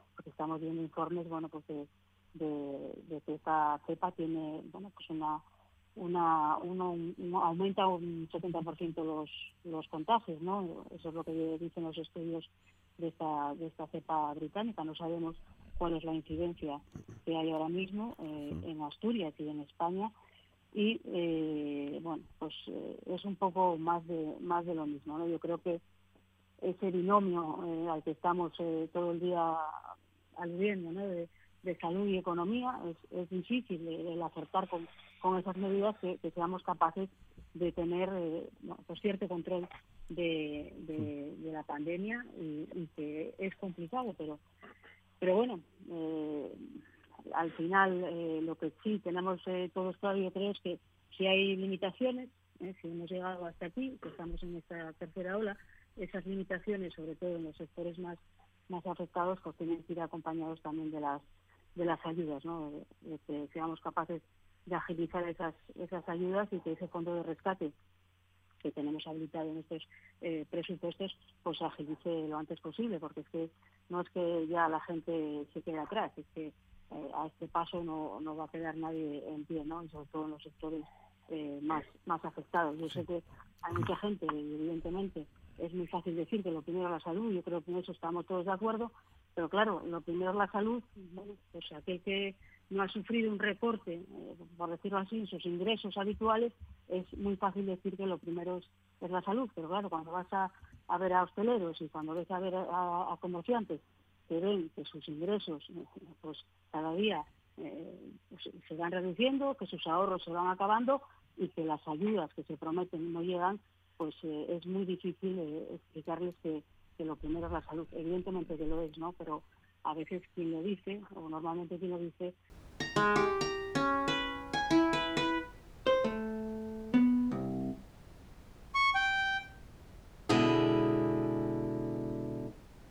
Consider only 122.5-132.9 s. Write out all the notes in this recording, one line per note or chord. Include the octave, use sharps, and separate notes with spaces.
A#5
G#3
G4
A#5
C#4
B4
G#5
E4
B4
B4
C5
A3
B3
C2
C#6
G5
B2 D3 G#3 E4 G#4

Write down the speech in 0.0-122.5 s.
porque estamos viendo informes, bueno, pues de, de, que esta cepa tiene, bueno, pues una, una, uno, aumenta un 70% los, los contagios, ¿no? Eso es lo que dicen los estudios de esta, de esta cepa británica. No sabemos cuál es la incidencia que hay ahora mismo eh, en Asturias y en España y eh, bueno pues eh, es un poco más de más de lo mismo ¿no? yo creo que ese binomio eh, al que estamos todo el día aludiendo, ¿no? de, salud y economía, es, es difícil el acertar con, con esas medidas que, seamos capaces de tener pues cierto control de, de, la pandemia y, que es complicado, pero, pero bueno, al final lo que sí tenemos todos claro, yo creo, es que si hay limitaciones, si hemos llegado hasta aquí, que estamos en esta tercera ola, esas limitaciones, sobre todo en los sectores más más afectados, pues tienen que ir acompañados también de las de las ayudas, ¿no? De, que seamos capaces de agilizar esas esas ayudas y que ese fondo de rescate que tenemos habilitado en estos eh, presupuestos, pues agilice lo antes posible, porque es que no es que ya la gente se quede atrás, es que eh, a este paso no, no va a quedar nadie en pie, ¿no? Y sobre todo en los sectores eh, más, más afectados. Yo sé que hay mucha gente, evidentemente, es muy fácil decir que lo primero es la salud, yo creo que en eso estamos todos de acuerdo, pero claro, lo primero es la salud, bueno, pues aquel que no ha sufrido un recorte, eh, por decirlo así, en sus ingresos habituales, es muy fácil decir que lo primero es, la salud, pero claro, cuando vas a, ver a hosteleros y cuando ves a ver a, comerciantes que ven que sus ingresos, eh, pues cada día eh, pues, se van reduciendo, que sus ahorros se van acabando y que las ayudas que se prometen no llegan, pues eh, es muy difícil explicarles que, lo primero es la salud. Evidentemente que lo es, ¿no? Pero a veces quien lo dice, o normalmente quien lo dice,